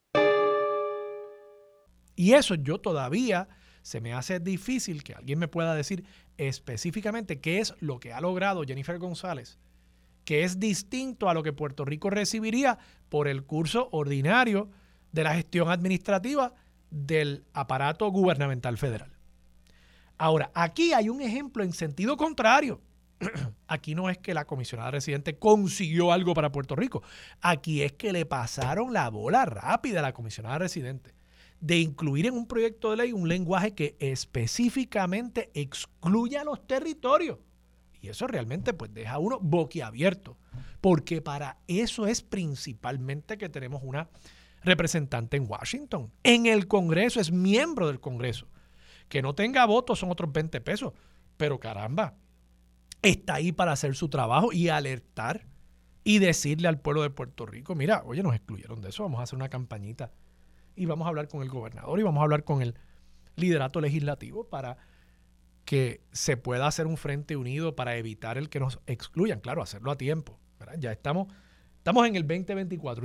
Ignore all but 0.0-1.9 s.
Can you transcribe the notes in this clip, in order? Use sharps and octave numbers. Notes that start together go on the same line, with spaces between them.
G#4 D5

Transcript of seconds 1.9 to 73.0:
Y eso yo todavía se me hace difícil que alguien me pueda decir específicamente qué es lo que ha logrado Jennifer González, que es distinto a lo que Puerto Rico recibiría por el curso ordinario de la gestión administrativa del aparato gubernamental federal. Ahora, aquí hay un ejemplo en sentido contrario. Aquí no es que la comisionada residente consiguió algo para Puerto Rico. Aquí es que le pasaron la bola rápida a la comisionada residente de incluir en un proyecto de ley un lenguaje que específicamente excluya los territorios. Y eso realmente pues deja a uno boquiabierto, porque para eso es principalmente que tenemos una representante en Washington. En el Congreso, es miembro del Congreso. Que no tenga votos son otros 20 pesos, pero caramba, está ahí para hacer su trabajo y alertar y decirle al pueblo de Puerto Rico, mira, oye, nos excluyeron de eso, vamos a hacer una campañita y vamos a hablar con el gobernador y vamos a hablar con el liderato legislativo para que se pueda hacer un frente unido para evitar el que nos excluyan. Claro, hacerlo a tiempo. Ya estamos, estamos en el 2024.